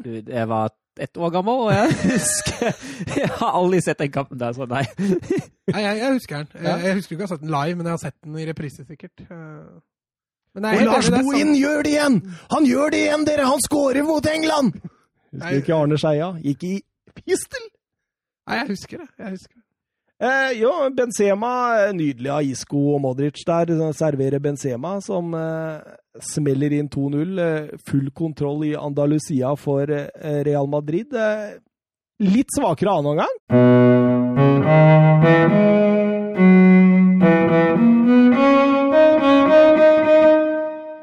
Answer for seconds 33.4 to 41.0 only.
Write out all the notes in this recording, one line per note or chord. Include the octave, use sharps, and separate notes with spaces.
B2
C#3
D#3
E3
G#3
F#3
E3
E3
A#3
B3
C#4
D#4
C#4
D#4
D#4
D#4